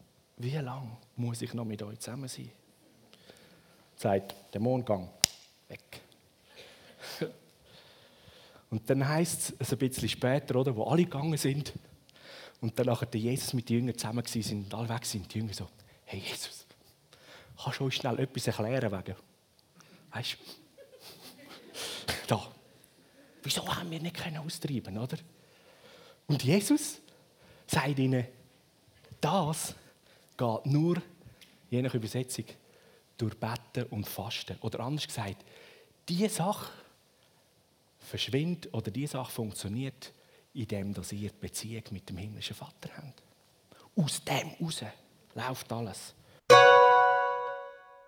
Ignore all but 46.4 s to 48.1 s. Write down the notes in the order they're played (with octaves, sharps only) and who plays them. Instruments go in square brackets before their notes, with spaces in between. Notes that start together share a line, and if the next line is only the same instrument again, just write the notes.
[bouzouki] B4 C#5 F#5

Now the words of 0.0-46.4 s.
wie lange muss ich noch mit euch zusammen sein? Sagt, Dämonengang, weg. Und dann heißt es ein bisschen später, oder, wo alle gegangen sind und dann nachher der Jesus mit den Jüngern zusammen waren sind und alle weg sind, die Jünger so, hey Jesus, kannst du uns schnell etwas erklären wegen, weißt du, da, wieso haben wir nicht austreiben, oder? Und Jesus sagt ihnen, das geht nur, je nach Übersetzung, durch Betten und Fasten. Oder anders gesagt, diese Sache verschwindet oder diese Sache funktioniert, indem ihr Beziehung mit dem himmlischen Vater habt. Aus dem raus läuft alles.